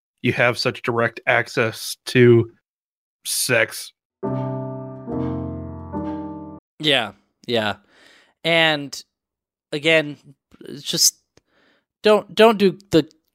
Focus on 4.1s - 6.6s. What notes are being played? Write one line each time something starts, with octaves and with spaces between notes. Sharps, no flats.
C3 G3 D4 G4
F2 C3 D#3 A#3
D#3 G3 D4